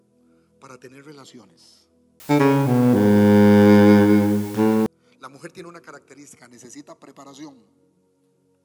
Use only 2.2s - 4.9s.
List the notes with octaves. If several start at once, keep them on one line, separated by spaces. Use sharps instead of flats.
D3
C#3
B2
G#2
A2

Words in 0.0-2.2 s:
para tener relaciones.